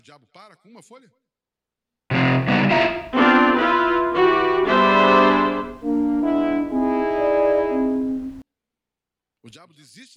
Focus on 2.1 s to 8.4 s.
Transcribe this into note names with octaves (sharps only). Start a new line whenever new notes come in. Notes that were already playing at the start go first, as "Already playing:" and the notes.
C3 F3 C4
C#3 G3 B3 D#4
E4 F4 E5 A#5
B3 C4 D4 F4
E4 F4 B4
E3 F#4 G4
G3 B3 D4 G#4 C5 E5
A#3 D4
G#3 B3 E4
C4 D#4 E4 G#4
D5
C4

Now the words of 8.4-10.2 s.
O diabo desiste